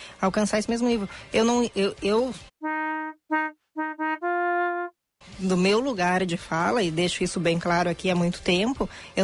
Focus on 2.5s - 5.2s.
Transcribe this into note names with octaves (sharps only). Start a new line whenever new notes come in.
D#4
D#4
D#4
D#4
F4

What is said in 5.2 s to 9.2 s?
do meu lugar de fala, e deixo isso bem claro aqui há muito tempo, eu